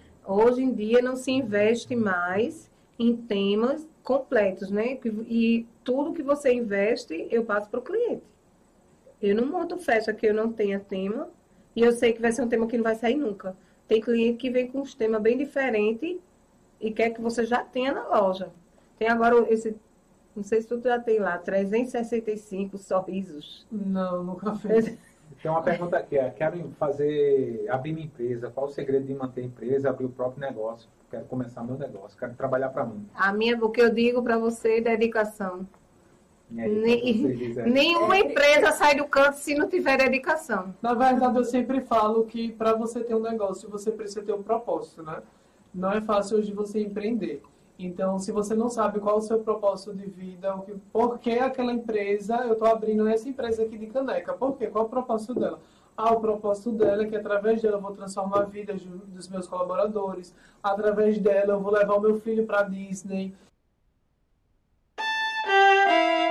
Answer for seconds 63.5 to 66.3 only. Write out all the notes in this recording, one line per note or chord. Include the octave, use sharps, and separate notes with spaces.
A5
G4
E4 F5